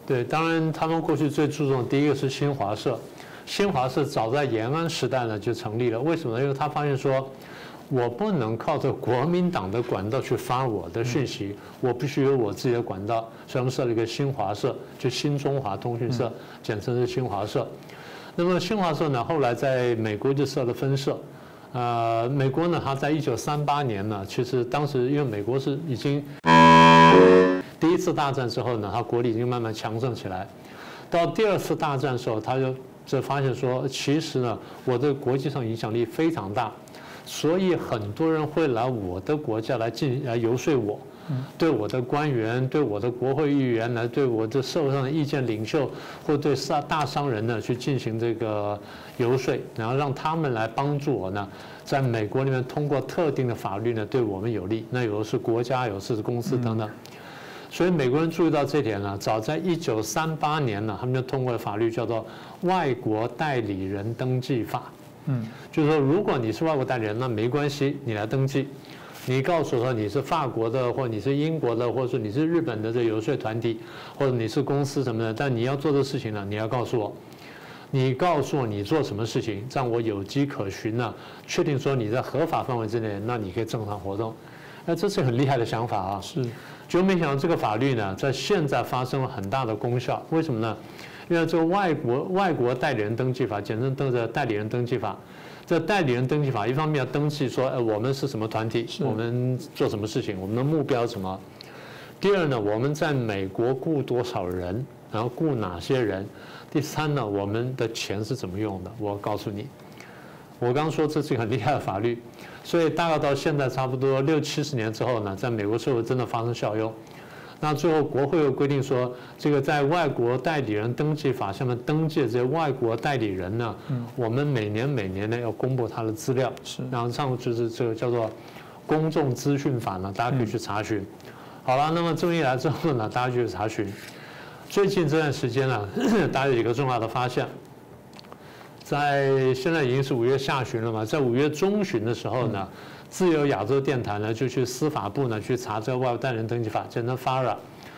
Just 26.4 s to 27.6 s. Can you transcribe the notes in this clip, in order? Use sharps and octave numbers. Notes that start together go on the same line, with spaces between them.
E2
F#2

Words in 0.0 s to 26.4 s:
对，当然他们过去最注重第一个是新华社。新华社早在延安时代呢就成立了。为什么呢？因为他发现说。我不能靠着国民党的管道去发我的讯息，我必须有我自己的管道。所以我们设了一个新华社，就新中华通讯社，简称是新华社。那么新华社呢，后来在美国就设了分社。呃，美国呢，它在一九三八年呢，其实当时因为美国是已经